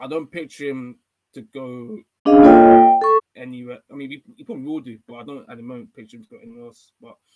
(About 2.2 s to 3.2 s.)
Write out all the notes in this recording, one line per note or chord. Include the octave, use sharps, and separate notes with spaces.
C#4 D4 G#4 D#5 F5
A#3 F4 A4 C#5 D#5 G5
G5
A4 C#6